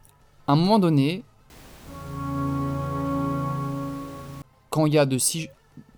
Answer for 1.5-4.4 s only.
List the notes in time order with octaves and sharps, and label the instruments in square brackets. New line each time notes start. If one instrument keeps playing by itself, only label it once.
[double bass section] E2 C#3 C#4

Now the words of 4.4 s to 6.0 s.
quand il y a de si.